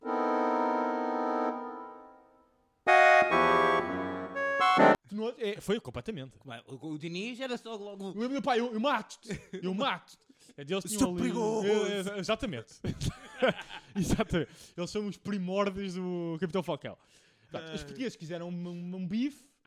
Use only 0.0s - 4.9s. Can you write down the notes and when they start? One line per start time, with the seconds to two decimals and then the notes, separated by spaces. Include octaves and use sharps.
0.04 B3 C4 D#4 E4 A4 A#4
2.87 F#4 D#5 F5 F#5 G#5 D#6
3.31 E2 F3 E4 G4 C#6
3.86 F#2
4.35 C#5
4.60 F#5 C6 C#6 E6
4.78 D#3 F#3 G#3 A3 C4 D4